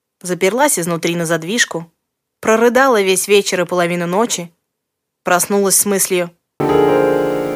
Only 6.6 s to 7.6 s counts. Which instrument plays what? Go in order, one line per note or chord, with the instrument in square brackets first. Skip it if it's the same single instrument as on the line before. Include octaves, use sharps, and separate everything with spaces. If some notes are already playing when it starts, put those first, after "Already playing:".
Already playing: [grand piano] D3 F3 A#3 D#4 G4 A4
G#4 A#4
A#4 C5